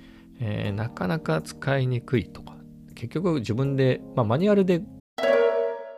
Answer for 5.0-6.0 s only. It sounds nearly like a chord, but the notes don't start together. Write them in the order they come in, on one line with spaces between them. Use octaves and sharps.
E5 C#5 D5 A#4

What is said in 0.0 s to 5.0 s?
えー、なかなか使いにくいとか、結局自分で、まあ、マニュアルで